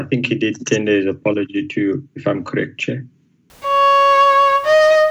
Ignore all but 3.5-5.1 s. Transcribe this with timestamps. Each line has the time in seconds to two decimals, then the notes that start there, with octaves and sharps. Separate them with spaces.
3.68 C#5
4.66 D#5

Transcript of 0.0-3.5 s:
think he did tender his apology to you, if I'm correct, Chair.